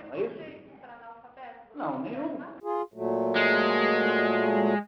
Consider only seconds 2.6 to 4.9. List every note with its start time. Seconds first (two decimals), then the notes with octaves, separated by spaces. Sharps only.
2.64 F4 G#4
2.94 A#2 F#3 A3
3.36 G#3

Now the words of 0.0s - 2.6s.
Não é isso? Não, nenhum.